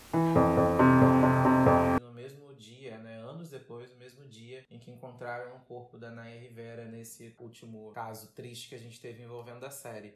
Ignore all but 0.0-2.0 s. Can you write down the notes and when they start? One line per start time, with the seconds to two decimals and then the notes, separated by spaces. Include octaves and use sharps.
0.13 E3
0.35 F2
0.57 F2
0.79 C3
1.01 F2
1.23 C3
1.45 C3
1.66 F2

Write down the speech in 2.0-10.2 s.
no mesmo dia, né? Anos depois, no mesmo dia em que encontraram o corpo da Naya Rivera nesse último caso triste que a gente teve envolvendo a série.